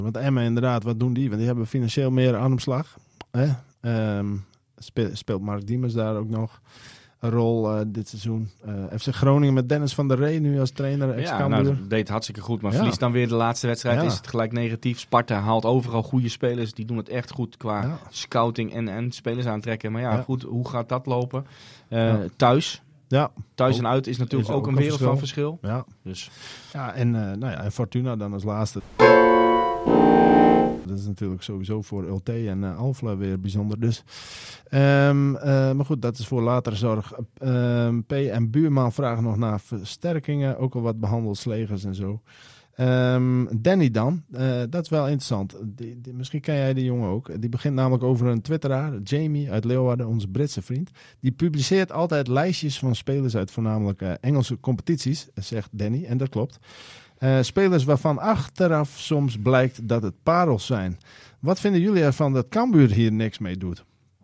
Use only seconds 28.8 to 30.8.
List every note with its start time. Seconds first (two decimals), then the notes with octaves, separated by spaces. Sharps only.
28.99 A#2 F4 F#4 A4 C5 C#5 B5
29.86 A#1 D3 D#3 C4